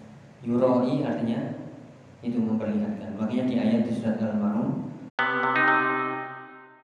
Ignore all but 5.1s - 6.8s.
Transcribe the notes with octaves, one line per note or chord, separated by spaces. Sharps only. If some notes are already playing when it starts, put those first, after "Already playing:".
C3 B3
C3
D#4
C3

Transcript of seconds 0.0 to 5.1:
yuroi artinya itu memperlihatkan makanya di ayat di surat al-maun